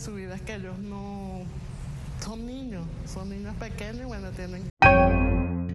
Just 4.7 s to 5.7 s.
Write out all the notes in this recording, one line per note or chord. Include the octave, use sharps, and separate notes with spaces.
G1 F2 E3 C#5 G5 D#7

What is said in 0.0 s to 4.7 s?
su vida que ellos no son niños, son niños pequeños y bueno, tienen